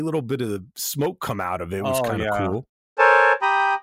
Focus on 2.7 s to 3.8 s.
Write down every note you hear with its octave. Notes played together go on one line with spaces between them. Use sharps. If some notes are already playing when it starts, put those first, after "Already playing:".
A4 A#4 C5 C#5 G#5 A5
G4 G5 A#5 B5 D#6